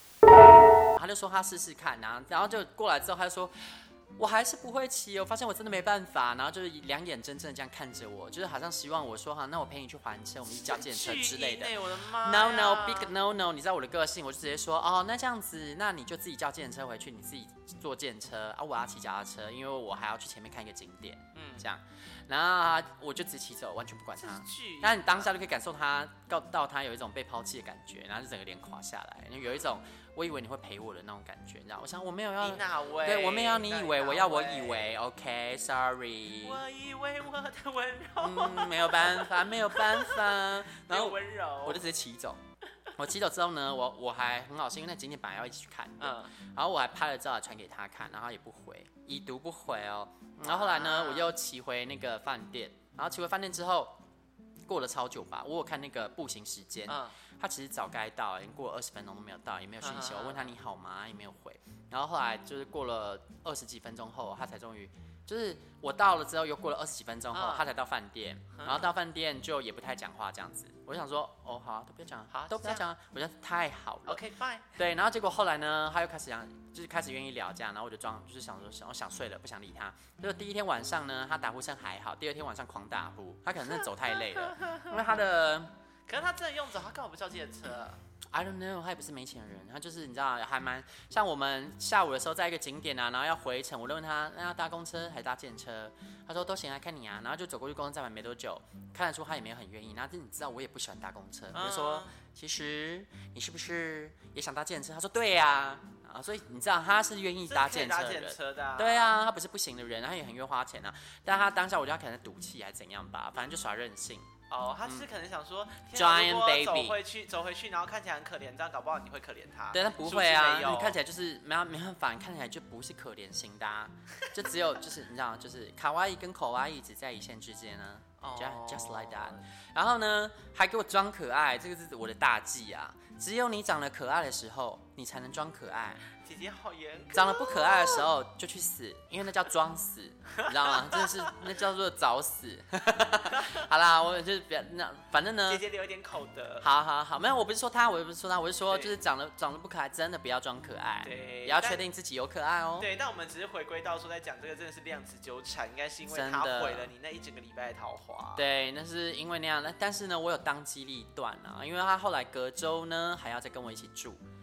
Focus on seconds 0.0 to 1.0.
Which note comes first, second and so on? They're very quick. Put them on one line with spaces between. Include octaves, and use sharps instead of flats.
A4 A#5 F#5 E5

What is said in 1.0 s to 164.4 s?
他就说他试试看，然后然后就过来之后，他就说我还是不会骑。我发现我真的没办法。然后就是两眼睁睁这样看着我，就是好像希望我说哈，那我陪你去还车，我们一起叫计程车之类的。我的妈！No no big no no！你知道我的个性，我就直接说哦，那这样子，那你就自己叫计程车回去，你自己坐电车啊，我要骑脚踏车，因为我还要去前面看一个景点，嗯，这样，然后我就直骑走，完全不管他。那你当下就可以感受他告到他有一种被抛弃的感觉，然后就整个脸垮下来，有一种我以为你会陪我的那种感觉，你知道？我想我没有要，你哪位？对，我没有要你以为，我要我以为，OK，Sorry。我以为我的温柔，嗯，没有办法，没有办法，然后温柔，我就直接骑走。我骑走之后呢，我我还很好心，因为那景点本来要一起去看，嗯，然后我还拍了照传给他看，然后也不回，已读不回哦。然后后来呢，我又骑回那个饭店，然后骑回饭店之后，过了超久吧，我有看那个步行时间，嗯，他其实早该到，已经过了二十分钟都没有到，也没有讯息。我问他你好吗，也没有回。然后后来就是过了二十几分钟后，他才终于。就是我到了之后，又过了二十几分钟后，他才到饭店，然后到饭店就也不太讲话这样子。我想说，哦，好，都不要讲，好，都不要讲。我觉得太好了，OK fine。对，然后结果后来呢，他又开始讲，就是开始愿意聊这样，然后我就装，就是想说想，我想睡了，不想理他。就是第一天晚上呢，他打呼声还好，第二天晚上狂打呼，他可能是走太累了， 因为他的，可是他真的用着，他干嘛不叫计程车？I don't know，他也不是没钱的人，他就是你知道，还蛮像我们下午的时候在一个景点啊，然后要回程，我就问他那要搭公车还是搭电车，他说都行啊，看你啊，然后就走过去公车站完没多久，看得出他也没有很愿意，然后你知道我也不喜欢搭公车，我就说其实你是不是也想搭电车？他说对呀，啊，所以你知道他是愿意搭电车的人，车的啊对啊，他不是不行的人，他也很愿意花钱啊，但他当下我觉得他可能赌气还是怎样吧，反正就耍任性。哦，他是可能想说，Giant Baby 走回去，走回去，然后看起来很可怜，这样搞不好你会可怜他。对，他不会啊，你看起来就是没没办法，你看起来就不是可怜型的，啊，就只有就是 你知道，就是卡哇伊跟口哇伊只在一线之间呢，啊，just just like that。然后呢，还给我装可爱，这个是我的大忌啊，只有你长得可爱的时候，你才能装可爱。姐姐好严格，长得不可爱的时候就去死，因为那叫装死，你知道吗？真的是那叫做早死。好啦，我就是别那反正呢，姐姐留一点口德。好好好，没有，我不是说他，我也不是说他，我是说就是长得长得不可爱，真的不要装可爱，对，也要确定自己有可爱哦。对，但我们只是回归到说，在讲这个真的是量子纠缠，应该是因为他毁了你那一整个礼拜的桃花。对，那是因为那样，那但是呢，我有当机立断啊，因为他后来隔周呢还要再跟我一起住。